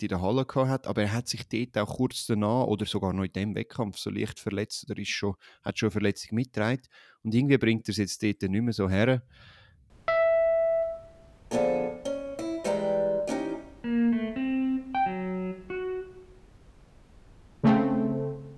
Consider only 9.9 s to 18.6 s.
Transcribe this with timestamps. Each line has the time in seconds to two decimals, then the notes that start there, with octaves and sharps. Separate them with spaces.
10.08 E5
11.51 D3 F3 B3 G#4 A4
12.05 C#4
12.39 E4
12.64 E3 G3 G#3 B4 G5 A#5
13.27 E3 C#4 D#4 G4
13.84 A#3
14.12 A3
14.36 C4
14.95 G5
15.06 F#3
15.70 F#4
17.63 C#3 A3 C4